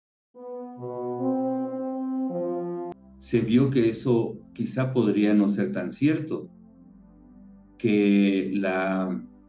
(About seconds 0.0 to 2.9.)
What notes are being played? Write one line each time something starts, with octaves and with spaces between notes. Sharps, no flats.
B3
B2
C4
C4
F3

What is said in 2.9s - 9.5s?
se vio que eso quizá podría no ser tan cierto, que la